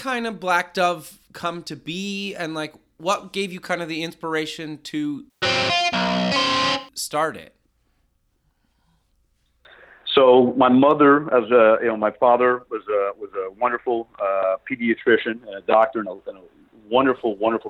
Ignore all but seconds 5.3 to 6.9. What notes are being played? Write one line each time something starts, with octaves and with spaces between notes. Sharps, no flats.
F#3 C4
F4
B1
C#4 C5